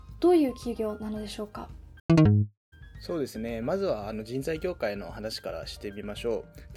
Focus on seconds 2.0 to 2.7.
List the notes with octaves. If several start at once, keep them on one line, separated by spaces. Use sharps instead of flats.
E3
D#3
G#2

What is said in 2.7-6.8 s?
そうですね。まずは、あの、人材業界の話からしてみましょう。